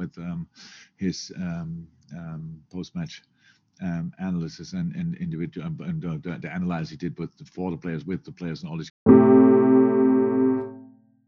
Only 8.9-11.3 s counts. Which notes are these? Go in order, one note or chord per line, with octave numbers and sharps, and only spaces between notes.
A2 C3